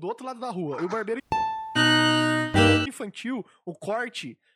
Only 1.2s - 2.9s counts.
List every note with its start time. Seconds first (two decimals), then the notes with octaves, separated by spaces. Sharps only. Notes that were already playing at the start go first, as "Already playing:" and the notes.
1.32 A5
1.75 B2 D#4 F#6
2.54 G2 A#3 D#4 G4 E6 F#6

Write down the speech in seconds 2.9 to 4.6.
infantil, o corte,